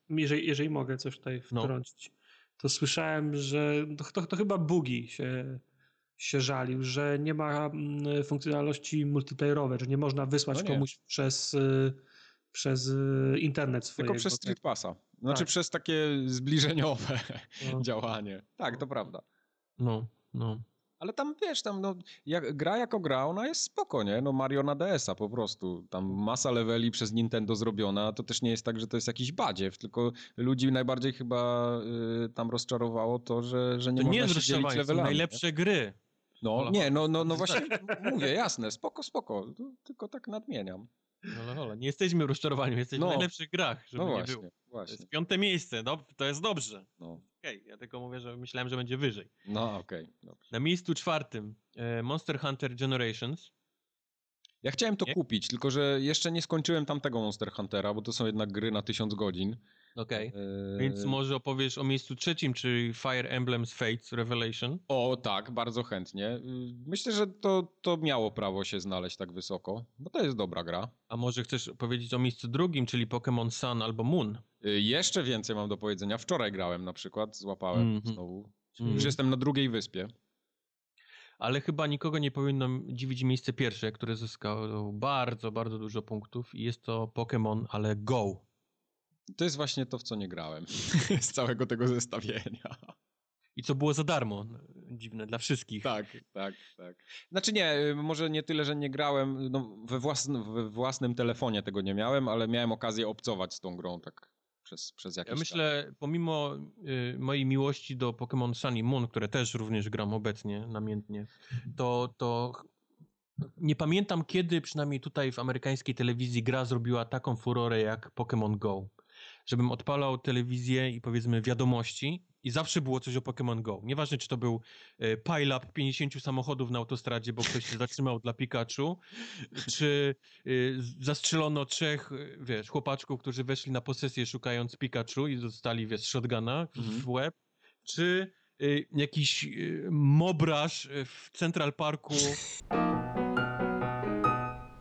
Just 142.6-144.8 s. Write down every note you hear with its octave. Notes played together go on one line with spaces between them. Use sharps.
F3 A#3 D#4
B2
F#3 B3
B2 F6
F#3 B3
B2
G#3 D#4
B2 D#6